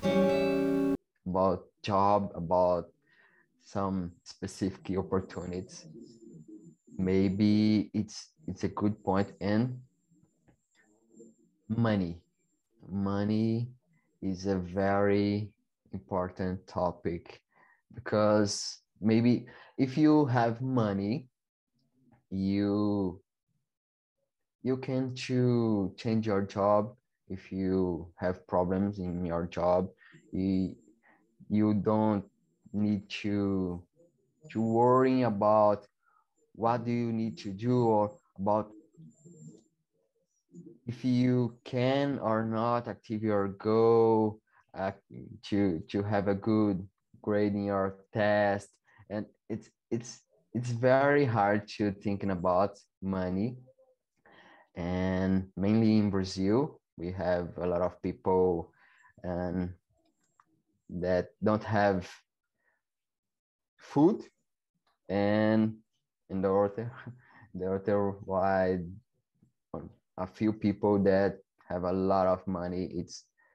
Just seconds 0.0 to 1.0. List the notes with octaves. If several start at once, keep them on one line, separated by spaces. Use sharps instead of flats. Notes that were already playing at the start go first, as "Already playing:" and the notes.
E3 G3 C#4 C#5
E5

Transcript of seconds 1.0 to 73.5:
about job about some specific opportunities. Maybe it's it's a good point. And money. Money is a very important topic because maybe if you have money you you can to change your job. If you have problems in your job you, you don't need to to worry about what do you need to do or about if you can or not achieve your goal uh, to to have a good grade in your test. And it's it's it's very hard to thinking about money. And mainly in brazil we have a lot of people and that don't have food and in the other the other wide a few people that have a lot of money it's